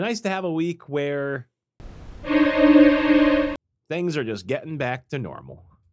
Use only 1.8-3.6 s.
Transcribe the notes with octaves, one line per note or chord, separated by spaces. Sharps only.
D4 D#4 C5 C#5 D#5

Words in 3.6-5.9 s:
things are just getting back to normal.